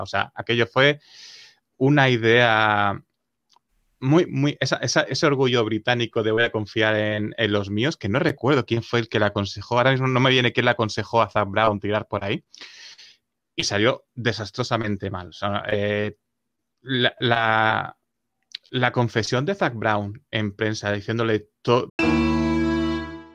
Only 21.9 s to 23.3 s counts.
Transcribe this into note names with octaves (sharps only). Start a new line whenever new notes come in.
D#2 E4 D7 E7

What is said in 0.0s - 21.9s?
O sea, aquello fue una idea muy, muy, ese orgullo británico de voy a confiar en, los míos, que no recuerdo quién fue el que le aconsejó, ahora mismo no me viene quién le aconsejó a Zach Brown tirar por ahí, y salió desastrosamente mal. Eh, la, la, confesión de Zach Brown en prensa diciéndole